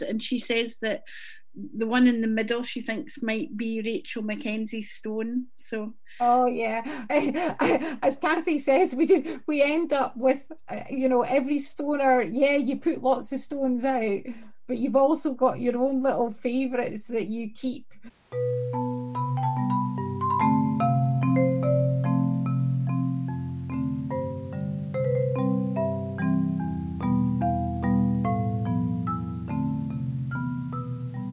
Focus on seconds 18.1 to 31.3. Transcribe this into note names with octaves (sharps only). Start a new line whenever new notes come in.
B2 B4
B3 A5
C3 B5
G5
A5
G3 B3
B5
G2
C6
B5
D3 A3 C4 A5
C3 F5
F3 C4
C5
C3 D5
F3 A3 C4
C3
F3 C4
F2
D3 A3 C4
G2 C5
D3 G3
C3 C5
B4
C5
G3 C4
G2 E5
E3 G3 C4
E2
B2 G3 B3
E2 F5
B2 G3 B3
A2 F5
F3 B3
E2 E6
D3 A3 C4
C3
E3 B3 F6
B2 E6
G3 B3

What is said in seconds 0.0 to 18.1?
And she says that the one in the middle she thinks might be Rachel Mackenzie's stone. So oh yeah, as Kathy says, we do we end up with uh, you know every stoner. Yeah, you put lots of stones out, but you've also got your own little favourites that you keep.